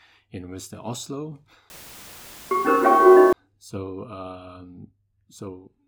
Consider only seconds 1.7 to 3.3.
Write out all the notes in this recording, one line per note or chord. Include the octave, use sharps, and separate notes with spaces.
G4 C#6
C#4 D#4 A#4 C5
F4 G4 C#5 E5 G5 C#6
F#4 A4
D#4 D#5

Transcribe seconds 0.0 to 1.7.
University of Oslo.